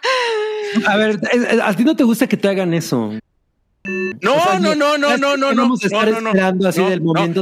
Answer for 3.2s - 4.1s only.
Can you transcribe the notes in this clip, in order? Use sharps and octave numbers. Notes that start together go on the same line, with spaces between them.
G3 F#4 A6 E7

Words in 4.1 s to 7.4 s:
No, O sea, no, no, no, no, no, no. Vamos a estar no, no, no. esperando así No, del no, momento.